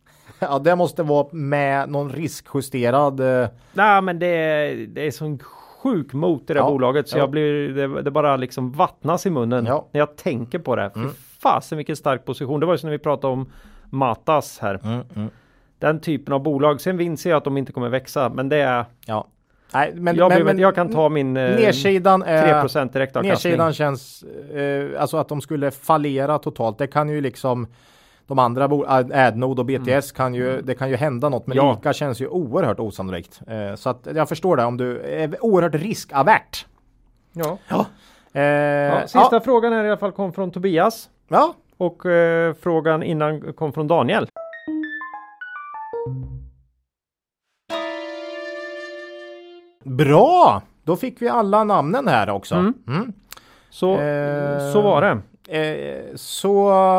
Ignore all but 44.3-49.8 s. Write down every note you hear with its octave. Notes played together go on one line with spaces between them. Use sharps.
E5
A#6
D#4
A6
C6
G#5
F#6
D6
A5
A#4
C3
B1
E4 F4 D5 F5 A#5 D#6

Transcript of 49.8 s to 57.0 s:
bra! Då fick vi alla namnen här också. Mm. Mm. Så, Eh, så var det. Eh, så